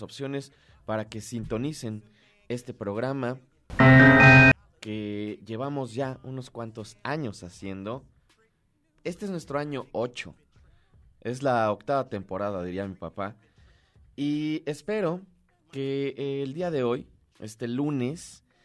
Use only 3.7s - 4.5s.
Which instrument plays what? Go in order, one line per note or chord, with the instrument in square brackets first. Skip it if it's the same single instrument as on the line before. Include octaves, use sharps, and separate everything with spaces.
[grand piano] C3 [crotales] A#6
[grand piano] C#3 [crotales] G6
[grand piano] C3 [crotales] D#7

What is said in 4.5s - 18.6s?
que llevamos ya unos cuantos años haciendo. Este es nuestro año 8. Es la octava temporada, diría mi papá. Y espero que el día de hoy, este lunes,